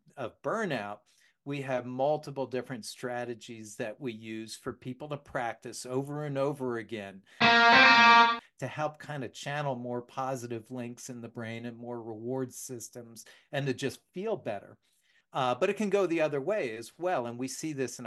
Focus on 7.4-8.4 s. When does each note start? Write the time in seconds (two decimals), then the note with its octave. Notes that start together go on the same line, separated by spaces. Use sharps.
7.42 A#3
7.72 C4
7.83 A#3